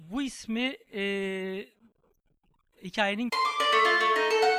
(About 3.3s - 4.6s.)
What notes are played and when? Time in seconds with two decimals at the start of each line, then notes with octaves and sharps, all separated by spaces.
3.32 C6
3.45 D6
3.60 D5
3.72 A3
3.85 F4
4.01 A3
4.16 D#4
4.30 A4
4.42 F#5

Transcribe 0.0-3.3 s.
bu ismi e, hikayenin